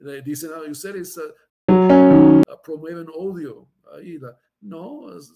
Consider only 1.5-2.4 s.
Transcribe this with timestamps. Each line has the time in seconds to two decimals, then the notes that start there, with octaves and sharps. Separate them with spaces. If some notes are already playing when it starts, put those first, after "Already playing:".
1.68 F#3
1.89 C#4
2.10 D#3